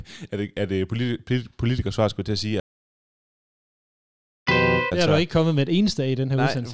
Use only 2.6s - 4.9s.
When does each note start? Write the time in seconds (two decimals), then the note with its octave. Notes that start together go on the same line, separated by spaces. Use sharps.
4.48 F2 B2 D#3 G4 B4 C5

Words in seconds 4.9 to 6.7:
Det er du ikke kommet med et eneste af i den her Nej, udsendelse.